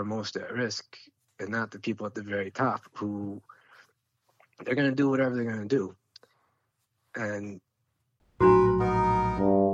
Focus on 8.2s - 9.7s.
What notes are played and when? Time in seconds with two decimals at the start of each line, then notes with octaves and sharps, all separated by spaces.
8.40 A#1 A2 F#3 D4 F#4 A#4 B4
8.79 B3 D#4 A#4
9.39 G2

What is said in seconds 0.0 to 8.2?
most at risk, and not the people at the very top who they're going to do whatever they're going to do, and